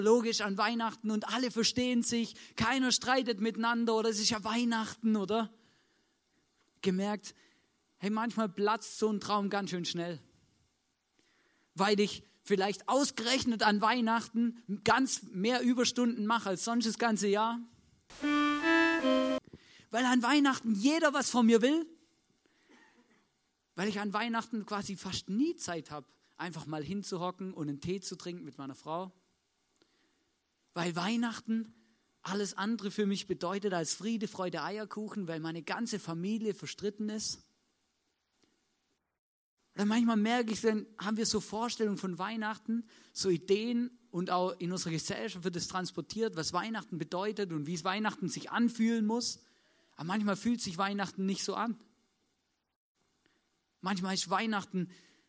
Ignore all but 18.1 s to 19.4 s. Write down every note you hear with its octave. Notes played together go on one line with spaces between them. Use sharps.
D4 D6
E4 A5
C4 D#5